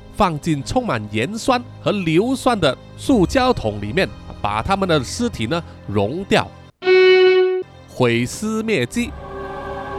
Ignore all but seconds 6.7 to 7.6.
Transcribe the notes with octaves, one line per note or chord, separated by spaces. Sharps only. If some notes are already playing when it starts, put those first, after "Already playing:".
F#4